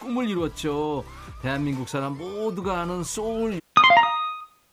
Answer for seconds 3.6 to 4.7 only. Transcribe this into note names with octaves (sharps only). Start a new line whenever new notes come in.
D#6
C6
F5
A#5
D#6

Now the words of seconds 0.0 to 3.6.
꿈을 이뤘죠. 대한민국 사람 모두가 아는 소울